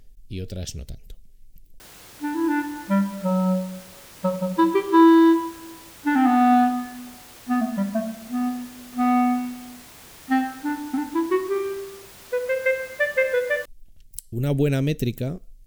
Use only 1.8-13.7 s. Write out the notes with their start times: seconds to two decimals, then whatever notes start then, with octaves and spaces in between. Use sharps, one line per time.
2.22 D4
2.35 E4
2.48 D4
2.90 G3
3.23 F#3
4.24 F#3
4.41 F#3
4.58 E4
4.75 G4
4.92 E4
6.06 D4
6.16 C4
6.26 B3
7.49 B3
7.61 A3
7.77 G3
7.94 A3
8.29 B3
8.95 B3
10.30 C4
10.64 D4
10.93 C4
10.97 D4
11.14 E4
11.31 F#4
11.48 G4
12.32 B4
12.49 C5
12.65 C5
13.00 D5
13.17 C5
13.33 B4
13.50 D5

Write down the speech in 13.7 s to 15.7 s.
Una buena métrica